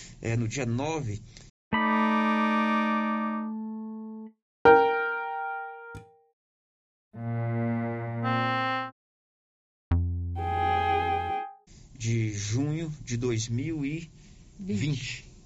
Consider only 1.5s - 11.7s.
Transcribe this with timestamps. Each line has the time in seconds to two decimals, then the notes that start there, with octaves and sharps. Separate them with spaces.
1.73 A3 D#4 D5 B5 D6
4.65 A#4 G5
7.20 A#2
8.24 C4
9.91 F2
10.40 G#4 G5